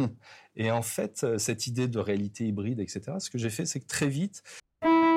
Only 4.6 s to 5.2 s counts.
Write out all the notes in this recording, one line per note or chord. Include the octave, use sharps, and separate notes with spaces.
E4